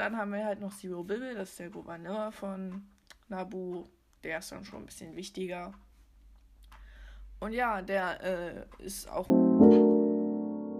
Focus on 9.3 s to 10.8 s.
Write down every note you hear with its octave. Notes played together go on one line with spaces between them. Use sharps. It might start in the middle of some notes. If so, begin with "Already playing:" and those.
Already playing: F#3 A3 C4 D#4
A3 D4 F#4 A#4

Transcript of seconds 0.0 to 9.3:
dann haben wir halt noch Sio Bibbel, das ist der Gouverneur von Nabu. Der ist dann schon ein bisschen wichtiger. Und ja, der äh, ist auch